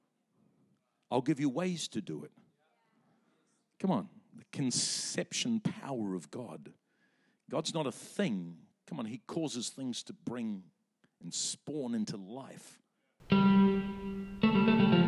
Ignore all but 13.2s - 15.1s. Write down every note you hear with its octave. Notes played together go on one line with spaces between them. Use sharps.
G3
A3
G3
A3
G3
F3